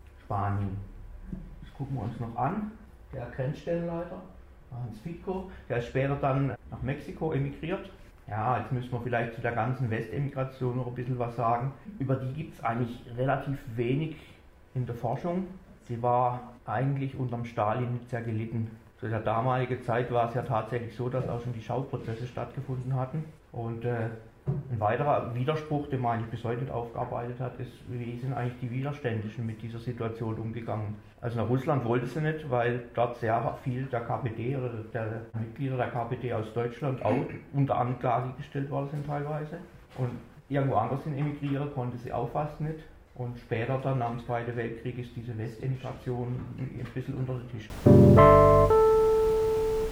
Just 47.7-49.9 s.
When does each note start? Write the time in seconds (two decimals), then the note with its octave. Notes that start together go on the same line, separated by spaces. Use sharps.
47.86 F#2 A#2 C#3 G3
48.15 G1 G2 A4 D5 E5 C6
48.70 A4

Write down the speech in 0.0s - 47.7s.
Spanien. Das gucken wir uns noch an. Der Grenzstellenleiter, Hans Fitko, der ist später dann nach Mexiko emigriert. Ja, jetzt müssen wir vielleicht zu der ganzen Westemigration noch ein bisschen was sagen. Über die gibt es eigentlich relativ wenig in der Forschung. Sie war eigentlich unterm Stalin nicht sehr gelitten. Zu der damaligen Zeit war es ja tatsächlich so, dass auch schon die Schauprozesse stattgefunden hatten. Und äh, ein weiterer Widerspruch, den man eigentlich bis heute nicht aufgearbeitet hat, ist, wie sind eigentlich die Widerständischen mit dieser Situation umgegangen? Also nach Russland wollte sie nicht, weil dort sehr viel der KPD oder der Mitglieder der KPD aus Deutschland auch unter Anklage gestellt worden sind teilweise. Und irgendwo anders hin emigrieren konnte sie auch fast nicht. Und später dann nach dem Zweiten Weltkrieg ist diese Westemigration ein bisschen unter den Tisch